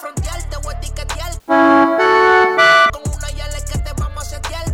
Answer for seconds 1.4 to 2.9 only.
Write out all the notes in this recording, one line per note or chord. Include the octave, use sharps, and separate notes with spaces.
C#4 E4
F#4 A4 F#5
E5 D6 F#6